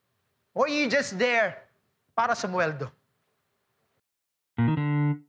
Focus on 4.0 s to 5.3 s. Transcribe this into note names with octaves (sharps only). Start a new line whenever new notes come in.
A#2
D#3
D3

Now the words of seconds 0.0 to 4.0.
Or you just there para sa?